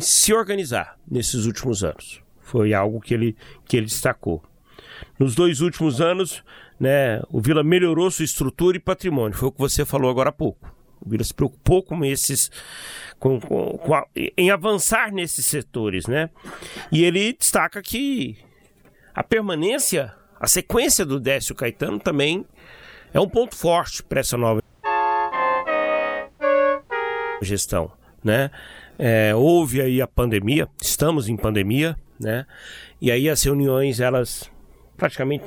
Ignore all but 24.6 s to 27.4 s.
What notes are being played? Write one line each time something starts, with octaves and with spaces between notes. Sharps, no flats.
F4 G#4 C#5 A5
F#2 D#3 F3 C4 A5 C6
G#2 B3 C#4 D#4 D#5
D4 C#5
G4 G#4 A#4